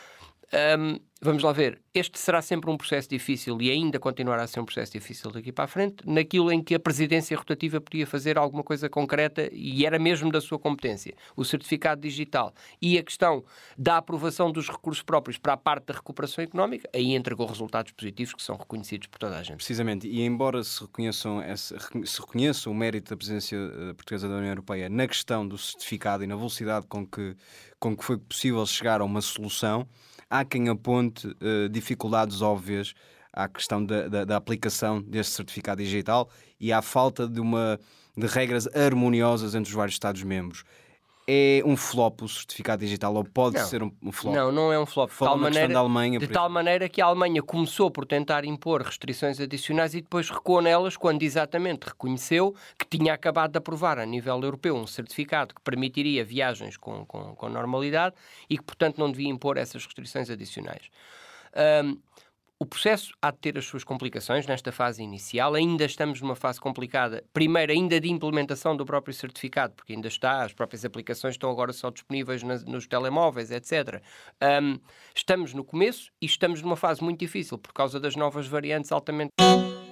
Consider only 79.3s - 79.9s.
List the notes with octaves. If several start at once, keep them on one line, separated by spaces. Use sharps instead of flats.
F#3 B3